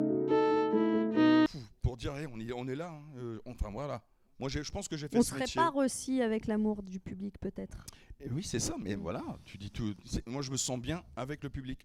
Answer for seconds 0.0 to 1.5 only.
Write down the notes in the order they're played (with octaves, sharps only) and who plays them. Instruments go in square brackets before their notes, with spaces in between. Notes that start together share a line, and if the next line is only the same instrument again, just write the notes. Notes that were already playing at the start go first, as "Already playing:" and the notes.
Already playing: [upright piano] C#3 A3 D#4
F#4
[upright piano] D#4 [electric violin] A4
[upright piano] D#4
[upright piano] A3 [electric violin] E4
[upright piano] A3
[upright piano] B2 [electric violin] D#4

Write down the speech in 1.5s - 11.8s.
pour dire, Hey, on, y- on est là. hein, euh, enfin voilà. Moi, je pense que j'ai fait On ce métier. répare aussi avec l'amour du public peut-être? Et oui, c'est ça. Mais voilà, tu dis tout. Moi, je me sens bien avec le public.